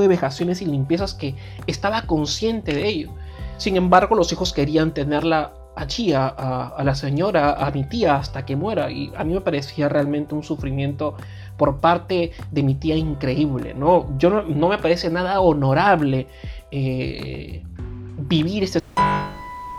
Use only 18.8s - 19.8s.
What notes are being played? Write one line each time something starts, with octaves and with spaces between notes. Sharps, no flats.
G1 B5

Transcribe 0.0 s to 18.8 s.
de vejaciones y limpiezas que estaba consciente de ello. Sin embargo, los hijos querían tenerla allí, a, la señora, a mi tía, hasta que muera. Y a mí me parecía realmente un sufrimiento por parte de mi tía increíble. ¿no? Yo no, me parece nada honorable eh, vivir este